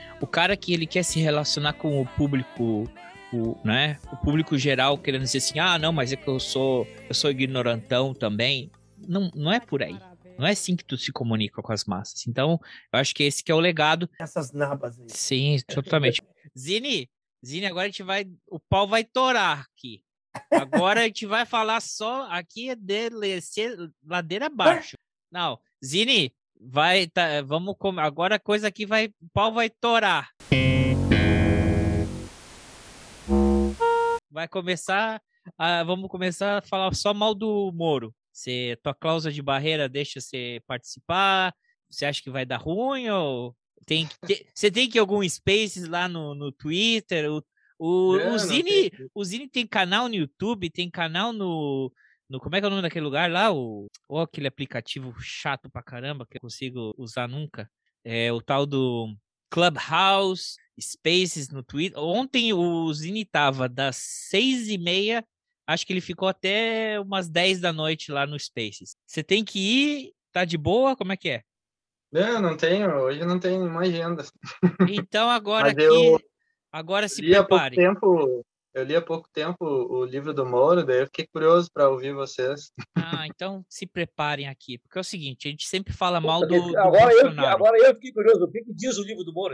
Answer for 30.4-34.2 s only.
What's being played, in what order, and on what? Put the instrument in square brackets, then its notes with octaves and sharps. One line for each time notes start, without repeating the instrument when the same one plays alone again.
[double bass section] F#1 [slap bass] C3
[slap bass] E2 G#2
[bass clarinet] C#2
A#4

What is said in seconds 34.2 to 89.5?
Vai começar, a, vamos começar a falar só mal do Moro. Você, tua cláusula de barreira deixa você participar? Você acha que vai dar ruim ou tem que ter- você tem que ir algum Spaces lá no, no Twitter? O, o, o Zini, tem. o Zini tem canal no YouTube, tem canal no, no como é que é o nome daquele lugar lá? O, ou aquele aplicativo chato pra caramba que eu consigo usar nunca. É o tal do Clubhouse, Spaces no Twitter. Ontem o Zini tava das seis e meia, acho que ele ficou até umas 10 da noite lá no Spaces. Você tem que ir, tá de boa? Como é que é? Não, não tenho, hoje não tenho uma agenda. Então agora eu agora se li há pouco prepare. tempo, eu li há pouco tempo o livro do Moro, daí eu fiquei curioso para ouvir vocês. Ah, então se preparem aqui, porque é o seguinte, a gente sempre fala mal do, do agora, eu, agora eu fiquei curioso, o que, que diz o livro do Moro?